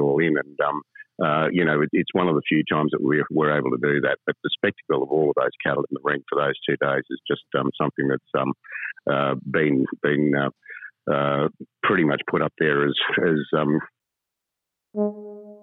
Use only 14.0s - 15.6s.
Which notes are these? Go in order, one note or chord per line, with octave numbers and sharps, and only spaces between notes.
G#3